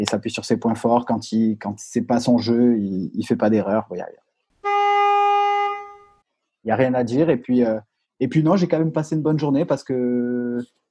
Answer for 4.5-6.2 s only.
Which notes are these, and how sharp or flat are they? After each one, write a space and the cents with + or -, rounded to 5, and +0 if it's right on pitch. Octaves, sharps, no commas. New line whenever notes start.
G#4 -35